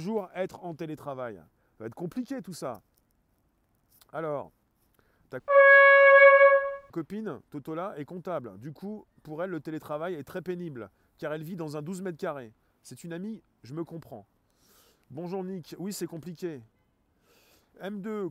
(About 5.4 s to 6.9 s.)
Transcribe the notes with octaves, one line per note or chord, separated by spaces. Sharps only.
C#5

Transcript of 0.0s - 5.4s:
jour, être en télétravail. Ça va être compliqué tout ça. Alors, ta